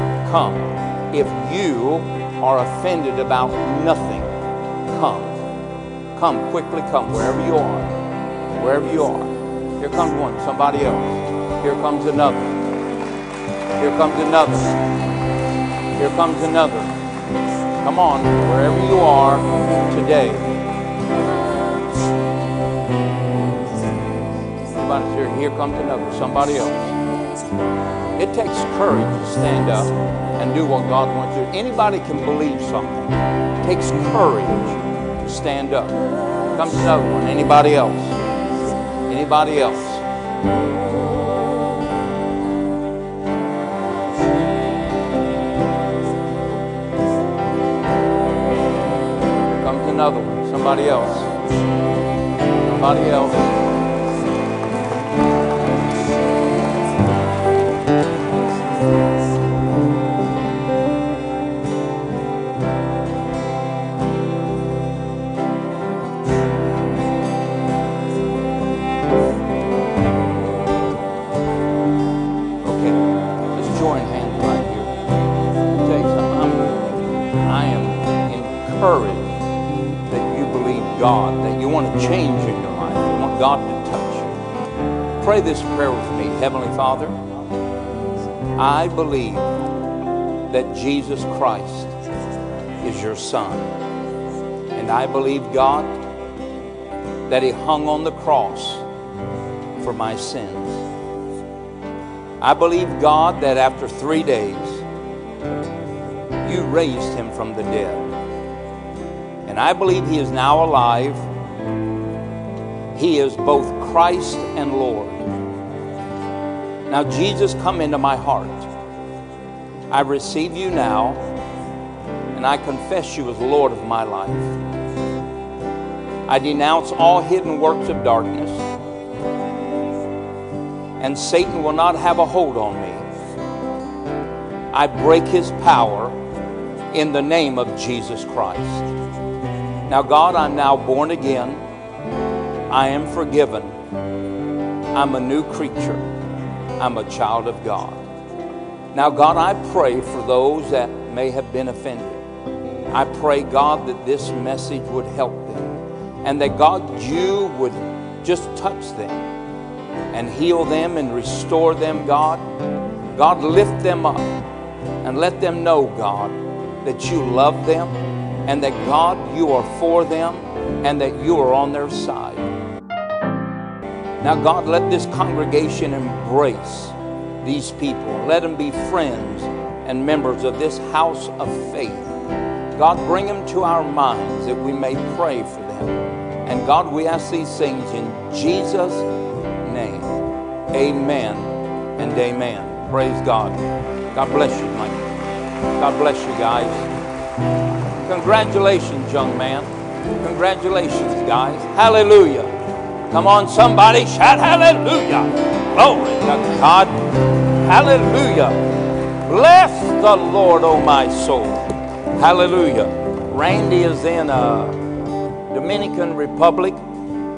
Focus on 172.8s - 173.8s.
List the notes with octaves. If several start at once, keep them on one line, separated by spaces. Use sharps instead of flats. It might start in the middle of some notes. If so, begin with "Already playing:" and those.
Already playing: D2 D3 G3 A#3 D4
F5
D#5
D#5
A1 A2 G3 C4 D5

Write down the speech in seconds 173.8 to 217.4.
Now, God, let this congregation embrace these people. Let them be friends and members of this house of faith. God, bring them to our minds that we may pray for them. And God, we ask these things in Jesus' name. Amen and amen. Praise God. God bless you, Mike. God bless you, guys. Congratulations, young man. Congratulations, guys. Hallelujah. Come on, somebody shout hallelujah. Glory to God. Hallelujah. Bless the Lord, O my soul. Hallelujah. Randy is in uh, Dominican Republic.